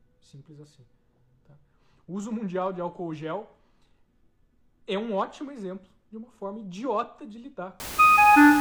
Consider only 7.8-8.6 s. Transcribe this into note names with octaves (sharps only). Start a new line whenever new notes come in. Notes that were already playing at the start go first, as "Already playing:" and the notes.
D#6
G#5
D4